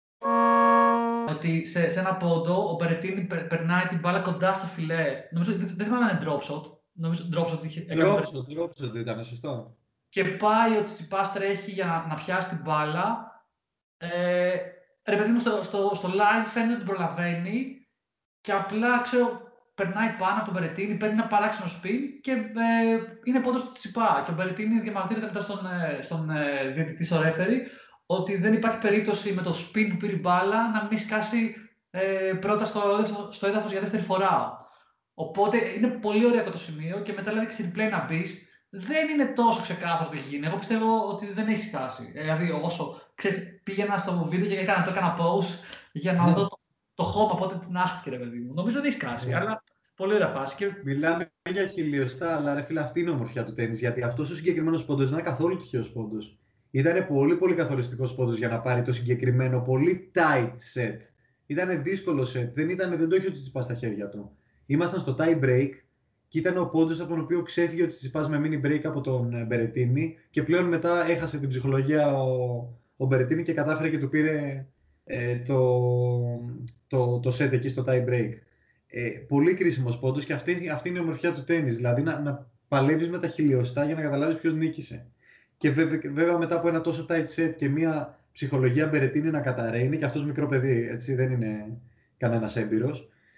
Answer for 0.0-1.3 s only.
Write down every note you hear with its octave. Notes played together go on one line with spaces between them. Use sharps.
A#3 C#5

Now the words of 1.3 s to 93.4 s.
Ότι σε, σε ένα πόντο ο Μπερετίνη περνάει την μπάλα κοντά στο φιλέ. Νομίζω δεν, δεν θυμάμαι αν είναι drop shot. Νομίζω drop shot είχε. Drop shot, drop shot ήταν, σωστό. Και πάει ο Τσιπά τρέχει για να, να πιάσει την μπάλα. Ε, ρε παιδί μου, στο, στο, στο live φαίνεται ότι προλαβαίνει και απλά ξέρω, περνάει πάνω από τον Μπερετίνη, παίρνει ένα παράξενο spin και ε, είναι πόντος του Τσιπά. Και ο Μπερετίνη διαμαρτύρεται μετά στον, ε, στον ε, διαιτητή στο ρέφερη ότι δεν υπάρχει περίπτωση με το spin που πήρε η μπάλα να μην σκάσει ε, πρώτα στο, στο έδαφος για δεύτερη φορά. Οπότε είναι πολύ ωραίο αυτό το σημείο και μετά λέει και στην replay να μπεις. Δεν είναι τόσο ξεκάθαρο τι έχει γίνει. Εγώ πιστεύω ότι δεν έχει σκάσει. Ε, δηλαδή, όσο ξέρεις, πήγαινα στο βίντεο και έκανα, το έκανα pause για να ναι. δω το το χώμα πότε την άσκηκε, ρε παιδί μου. Νομίζω ότι έχει κάσει, yeah. αλλά πολύ ωραία φάση. Και... Μιλάμε για χιλιοστά, αλλά ρε φίλε, αυτή είναι η ομορφιά του τέννη. Γιατί αυτός ο συγκεκριμένος πόντος δεν ήταν καθόλου τυχαίος πόντος. Ήταν πολύ πολύ καθοριστικός πόντος για να πάρει το συγκεκριμένο πολύ tight set. Ήταν δύσκολο set, δεν, ήταν, δεν το είχε ο Τσιτσιπά στα χέρια του. Ήμασταν στο tie break και ήταν ο πόντος από τον οποίο ξέφυγε ο Τσιτσιπά με mini break από τον ε, Μπερετίνη και πλέον μετά έχασε την ψυχολογία ο, ο Μπερετίνη και κατάφερε και του πήρε ε, το, το, το set εκεί στο tie break. Ε, πολύ κρίσιμος πόντος και αυτή, αυτή είναι η ομορφιά του τέννη. Δηλαδή να, να παλεύεις με τα χιλιοστά για να καταλάβεις ποιος νίκησε. Και βέβαια, βέβαια, μετά από ένα τόσο tight set και μια ψυχολογία Μπερετίνη να καταραίει, και αυτός μικρό παιδί, έτσι δεν είναι κανένας έμπειρος.